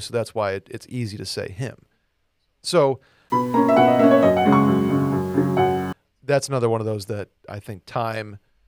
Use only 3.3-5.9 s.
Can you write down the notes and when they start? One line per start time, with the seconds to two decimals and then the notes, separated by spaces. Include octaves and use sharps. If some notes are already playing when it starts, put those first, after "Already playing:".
3.32 B2 B5
3.54 A#3 C#4 A#5
3.69 E5
3.76 B2 F#5
3.87 D#5
3.99 A#3 C#4 E5
4.11 C#5
4.22 F#2 D#5
4.37 F#5
4.45 C#3 G#3 C#4
4.52 C#6
4.67 F#2
4.89 C#3 G#3 C#4
5.12 F#2
5.34 C#3 F#3
5.57 F#2 F#5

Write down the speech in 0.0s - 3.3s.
So that's why it, it's easy to say him. So